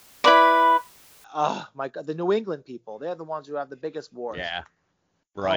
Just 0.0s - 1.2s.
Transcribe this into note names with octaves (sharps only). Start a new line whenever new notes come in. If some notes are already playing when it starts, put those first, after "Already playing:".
E4 B4 D5 B5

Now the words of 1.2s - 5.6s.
oh my God, the New England people. They're the ones who have the biggest wars. Yeah. Brian,